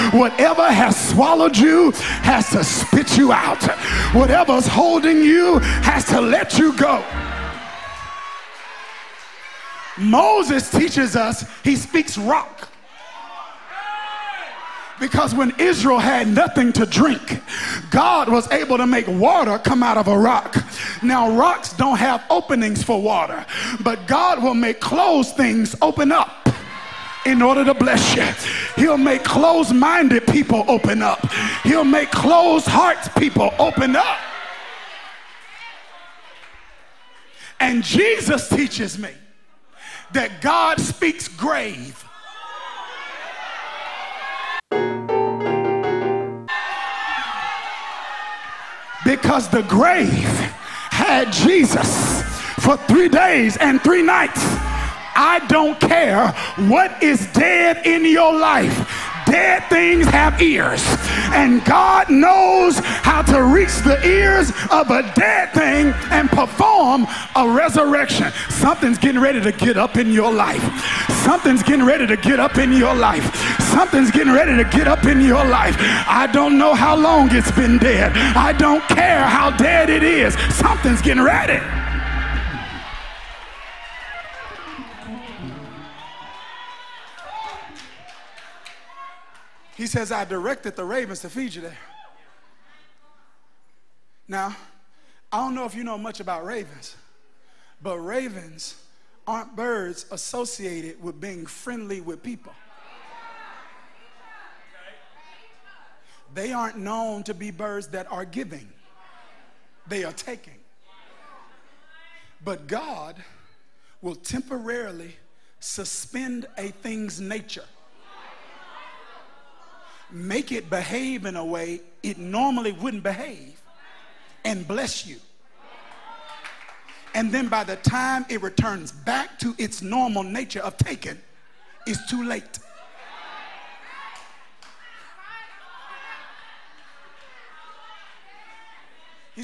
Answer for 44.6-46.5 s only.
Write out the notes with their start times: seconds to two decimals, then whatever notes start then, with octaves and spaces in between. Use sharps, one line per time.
44.71 A#2 F#4 G#4
44.90 A#2
45.09 A#2 G4 A4
45.27 A#2
45.40 G#4
45.46 A#2 F4 G4
45.64 A#2 F4 G4
45.83 A#2 F#4 G#4
46.01 A#2 F4 G4
46.20 A#2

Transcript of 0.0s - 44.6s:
whatever has swallowed you has to spit you out. Whatever's holding you has to let you go. Moses teaches us he speaks rock. Because when Israel had nothing to drink, God was able to make water come out of a rock. Now, rocks don't have openings for water, but God will make closed things open up. in order to bless you. He'll make closed minded people open up, He'll make closed hearts people open up. And Jesus teaches me that God speaks grave.